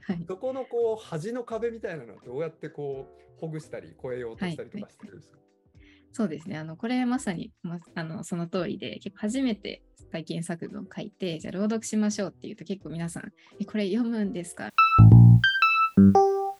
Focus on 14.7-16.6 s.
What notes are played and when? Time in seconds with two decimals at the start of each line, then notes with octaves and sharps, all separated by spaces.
14.78 E6
14.99 A1
15.12 A#1
15.44 G6
15.62 E6
15.97 G2
16.15 G4